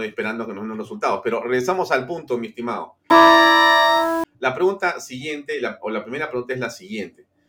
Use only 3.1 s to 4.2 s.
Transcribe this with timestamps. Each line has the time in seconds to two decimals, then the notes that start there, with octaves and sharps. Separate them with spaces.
3.11 E4 D5 A#5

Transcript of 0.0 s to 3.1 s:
y esperando que nos den los resultados. Pero regresamos al punto, mi estimado.